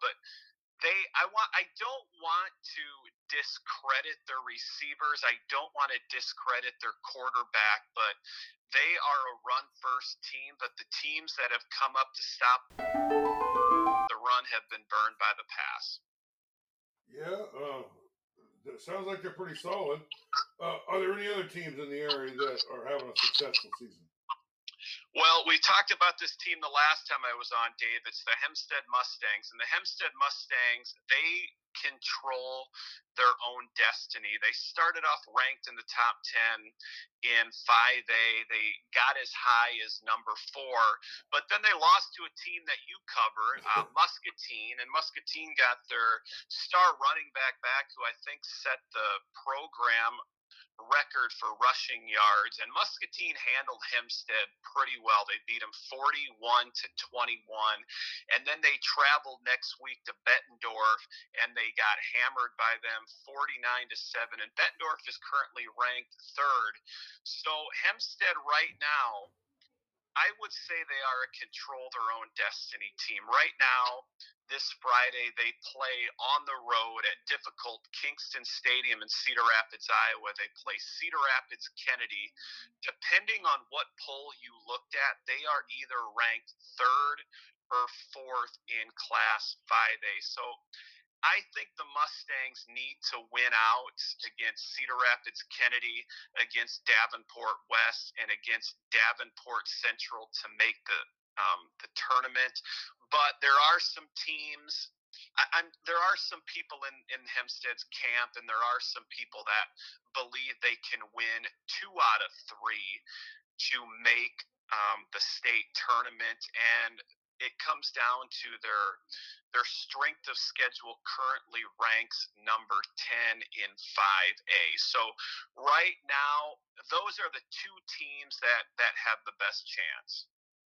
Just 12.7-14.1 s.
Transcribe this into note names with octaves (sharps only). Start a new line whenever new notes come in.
E5 F#5
D4 G5
A4 A5
A5 B5
B4 C6
B4 D6
E4 C6
G5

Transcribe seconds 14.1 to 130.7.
the run have been burned by the pass. Yeah, uh, that sounds like they're pretty solid. Uh, are there any other teams in the area that are having a successful season? Well, we talked about this team the last time I was on, Dave. It's the Hempstead Mustangs. And the Hempstead Mustangs, they control their own destiny. They started off ranked in the top 10 in 5A. They got as high as number four, but then they lost to a team that you covered, uh, Muscatine, and Muscatine got their star running back back, who I think set the program record for rushing yards, and Muscatine handled Hempstead pretty well. They beat them 41 to 21, and then they traveled next week to Bettendorf, and they got hammered by them 49 to 7. And Bettendorf is currently ranked third. So Hempstead right now I would say they are a control their own destiny team. Right now, this Friday, they play on the road at difficult Kingston Stadium in Cedar Rapids, Iowa. They play Cedar Rapids Kennedy. Depending on what poll you looked at, they are either ranked third or fourth in Class 5A. So I think the Mustangs need to win out against Cedar Rapids Kennedy, against Davenport West, and against Davenport Central to make the um, the tournament. But there are some teams. I, am there are some people in, in Hempstead's camp, and there are some people that believe they can win two out of three to make um, the state tournament. And it comes down to their their strength of schedule currently ranks number 10 in 5A. So right now those are the two teams that that have the best chance.